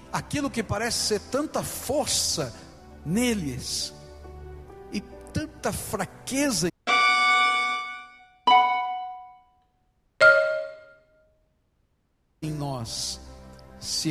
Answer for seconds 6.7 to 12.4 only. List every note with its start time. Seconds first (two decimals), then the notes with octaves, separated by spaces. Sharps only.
6.87 F#5 D6
8.47 F#5 B5
10.21 C#5 D#5 F6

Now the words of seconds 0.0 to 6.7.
aquilo que parece ser tanta força neles e tanta fraqueza